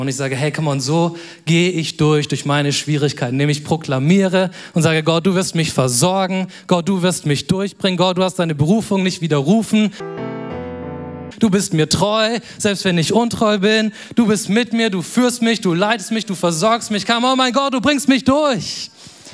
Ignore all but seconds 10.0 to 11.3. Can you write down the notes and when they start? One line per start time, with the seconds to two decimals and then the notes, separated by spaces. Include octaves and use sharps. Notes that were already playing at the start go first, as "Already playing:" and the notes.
Already playing: E3 G4
10.17 C3 A3
10.50 F2 B3
10.82 D3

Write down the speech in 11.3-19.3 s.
Du bist mir treu, selbst wenn ich untreu bin. Du bist mit mir, du führst mich, du leitest mich, du versorgst mich. Come on, mein Gott, du bringst mich durch.